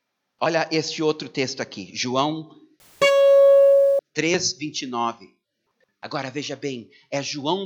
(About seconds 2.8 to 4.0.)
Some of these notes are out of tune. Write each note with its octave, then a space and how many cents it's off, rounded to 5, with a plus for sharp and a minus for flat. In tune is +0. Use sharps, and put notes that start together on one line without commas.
C#5 +0